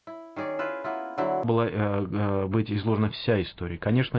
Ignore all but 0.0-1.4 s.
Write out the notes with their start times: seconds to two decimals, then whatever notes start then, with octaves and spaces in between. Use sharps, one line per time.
0.07 E4
0.36 D#3 C#4 G#4 D5
0.59 E4 F4 B4 E5
0.84 A#3 B3 E4 F4
1.18 D3 F#3 E4